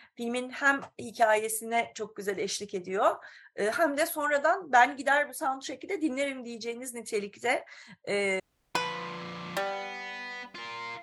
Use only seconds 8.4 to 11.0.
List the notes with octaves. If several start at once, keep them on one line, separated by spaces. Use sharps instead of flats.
D3 F3 B4
G3 B3
F4 A#4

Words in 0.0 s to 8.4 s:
Filmin hem hikayesine çok güzel eşlik ediyor hem de sonradan ben gider bu soundtrack'i de dinlerim diyeceğiniz nitelikte